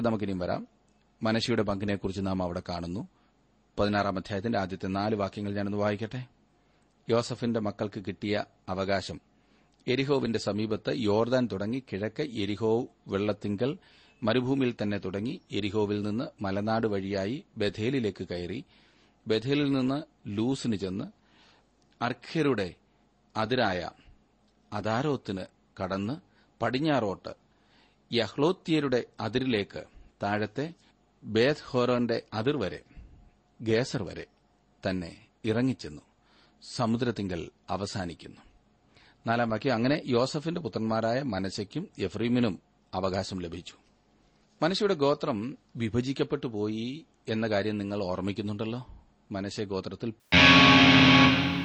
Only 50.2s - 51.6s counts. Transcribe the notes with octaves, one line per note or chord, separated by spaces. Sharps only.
F2 C#3